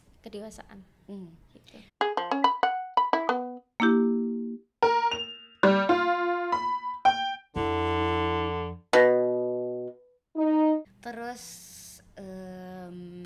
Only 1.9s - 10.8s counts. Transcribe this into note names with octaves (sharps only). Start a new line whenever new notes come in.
G#4
F3
C#4
B5
F#5
B5
E4
B3
A#3 D4 E4 G4
A#4
F7
G3
F4
B5
G5
F2 D3 E4
B2
D#4